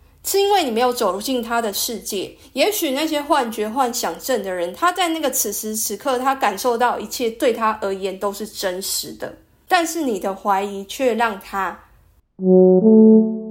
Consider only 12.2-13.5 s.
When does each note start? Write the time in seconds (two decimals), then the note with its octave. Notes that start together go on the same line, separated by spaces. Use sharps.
12.41 F#3
12.82 A3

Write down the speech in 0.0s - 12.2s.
是因为你没有走进他的世界。也许那些幻觉、幻想症的人，他在那个此时此刻，他感受到一切对他而言都是真实的。但是你的怀疑却让他